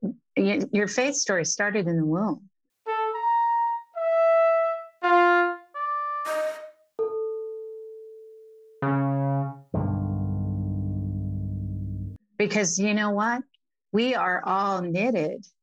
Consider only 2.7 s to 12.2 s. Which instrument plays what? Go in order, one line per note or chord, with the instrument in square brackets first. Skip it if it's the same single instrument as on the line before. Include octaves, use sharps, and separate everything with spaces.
[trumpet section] A4
A#5
E5
F4
[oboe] D5
[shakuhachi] D#5
[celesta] A4
[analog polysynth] C#3
[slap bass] B1 G2 D3 D#3